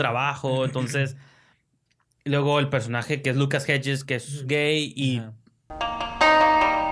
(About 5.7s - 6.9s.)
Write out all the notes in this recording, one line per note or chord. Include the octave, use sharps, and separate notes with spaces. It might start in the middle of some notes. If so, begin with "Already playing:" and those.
Already playing: D#3
A#3
A#3
C3 D#4
A#3
G3